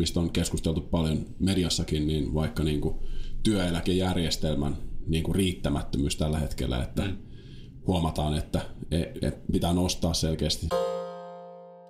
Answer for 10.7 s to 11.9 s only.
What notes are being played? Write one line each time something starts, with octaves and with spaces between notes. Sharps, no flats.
F3 G#4 A#4 C5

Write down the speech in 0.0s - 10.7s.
mistä on keskusteltu paljon mediassakin, niin vaikka niin kuin työeläkejärjestelmän niin kuin riittämättömyys tällä hetkellä, että mm. Huomataan, että e, et pitää nostaa selkeästi